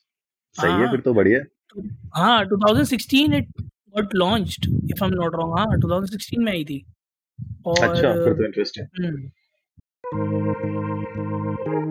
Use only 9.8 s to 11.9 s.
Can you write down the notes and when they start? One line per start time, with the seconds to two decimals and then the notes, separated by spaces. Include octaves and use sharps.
10.04 B4
10.12 G#2 D#3 A#4 C5
10.63 G#2 D#3
11.15 G#2 D#3
11.66 D#3 G#4 A#4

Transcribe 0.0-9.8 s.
सही है फिर तो बढ़िया। हाँ 2016 it got launched if I am not wrong हाँ 2016 में आई थी। और अच्छा फिर तो इंटरेस्टिंग